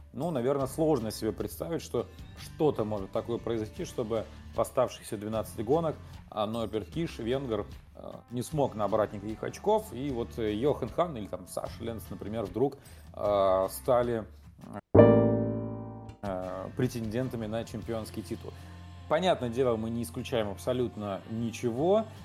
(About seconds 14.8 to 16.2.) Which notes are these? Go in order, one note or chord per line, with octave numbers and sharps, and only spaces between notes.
A1 A#3 D5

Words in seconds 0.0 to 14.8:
ну, наверное, сложно себе представить, что что-то может такое произойти, чтобы в оставшихся 12 гонок а, Норберт Киш, венгер, э, не смог набрать никаких очков, и вот Йохан Хан или там Саша Ленс, например, вдруг э, стали